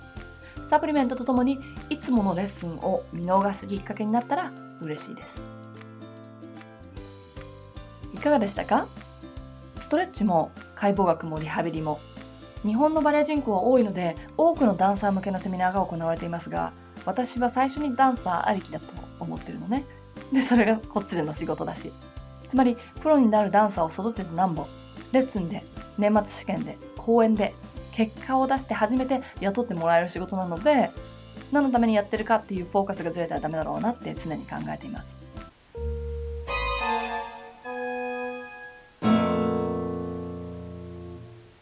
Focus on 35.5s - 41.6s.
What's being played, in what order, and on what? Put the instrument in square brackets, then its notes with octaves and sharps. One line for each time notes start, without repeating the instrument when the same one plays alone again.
[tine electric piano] D2 A#4
[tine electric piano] A1 B4 C#5 [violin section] B5 C6 D#6
[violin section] A#3 A5 [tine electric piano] C#5 F#5 A#5
[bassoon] B3 [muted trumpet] G#5
[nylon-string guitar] F2 A#2 A3 B3 A#4 E5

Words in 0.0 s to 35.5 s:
サプリメントとともにいつものレッスンを見逃すきっかけになったら嬉しいです。いかがでしたか？ストレッチも解剖学もリハビリも。日本のバレエ人口は多いので多くのダンサー向けのセミナーが行われていますが私は最初にダンサーありきだと思ってるのね。でそれがこっちでの仕事だし。つまりプロになるダンサーを育ててなんぼ。レッスンで年末試験で講演で結果を出して初めて雇ってもらえる仕事なので何のためにやってるかっていうフォーカスがずれたらダメだろうなって常に考えています